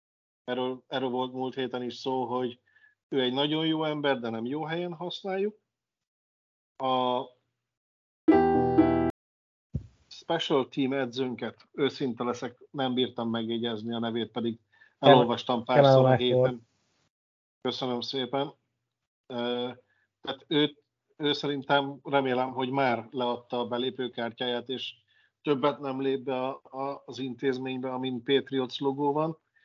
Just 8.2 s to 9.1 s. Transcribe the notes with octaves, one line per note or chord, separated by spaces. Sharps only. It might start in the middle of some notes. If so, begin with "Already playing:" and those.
E4
E2 G4
B2
E2 E4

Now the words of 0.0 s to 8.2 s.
Erről, erről volt múlt héten is szó, hogy ő egy nagyon jó ember, de nem jó helyen használjuk. A